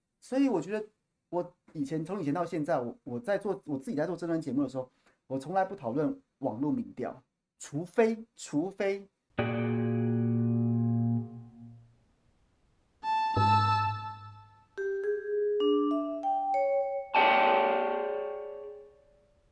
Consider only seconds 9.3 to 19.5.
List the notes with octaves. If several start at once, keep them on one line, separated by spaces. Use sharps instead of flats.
A#2 F#4 G#4 D5 G5
A5
G#2 A5 E6
G4
G#4
D4
E5
G5
C#5
G#4 C#5 D5 G5 A5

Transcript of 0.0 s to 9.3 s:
所以我觉得，我以前从以前到现在，我我在做我自己在做这段节目的时候，我从来不讨论网络民调，除非除非